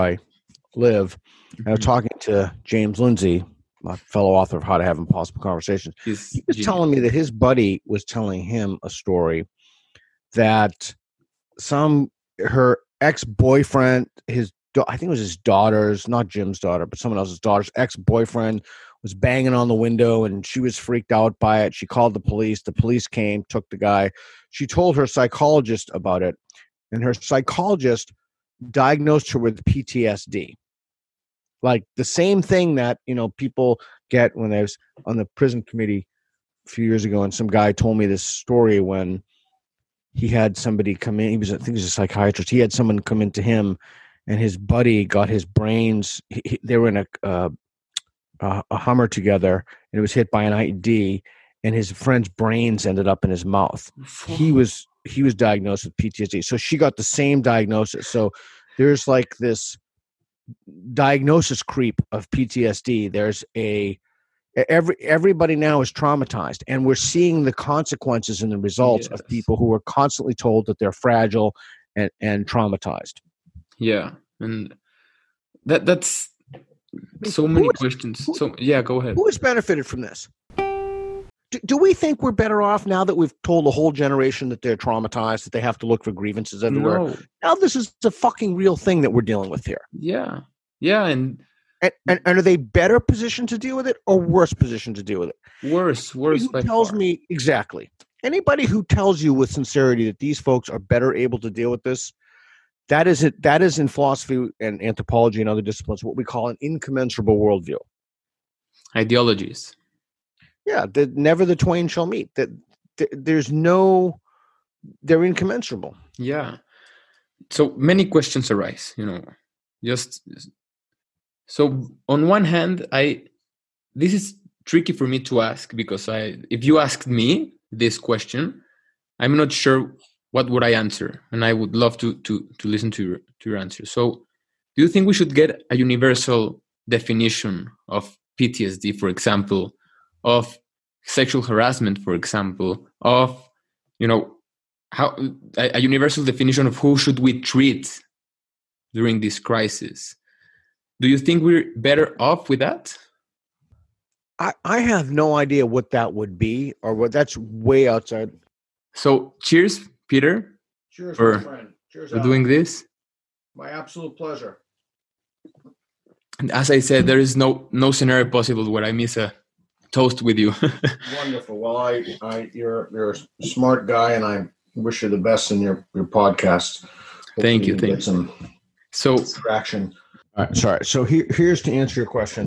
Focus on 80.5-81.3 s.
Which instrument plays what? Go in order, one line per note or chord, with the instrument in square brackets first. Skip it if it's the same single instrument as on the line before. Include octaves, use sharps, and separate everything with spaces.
[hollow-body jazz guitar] G4